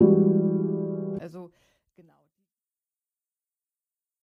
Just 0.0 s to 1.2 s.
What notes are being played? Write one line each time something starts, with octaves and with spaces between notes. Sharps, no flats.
E3 G3 G#3 E4 F#4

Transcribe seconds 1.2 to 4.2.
Also